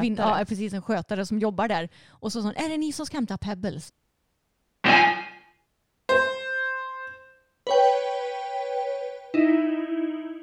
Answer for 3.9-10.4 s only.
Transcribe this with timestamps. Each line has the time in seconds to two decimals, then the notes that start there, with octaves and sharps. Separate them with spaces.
4.85 B1 F3 G#5
6.09 C5
7.67 B4 C#5 G5
9.34 D#4 E4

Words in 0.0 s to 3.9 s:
kvinna, ja, precis en skötare som jobbar där. Och så sa hon, är det ni som ska hämta Pebbles?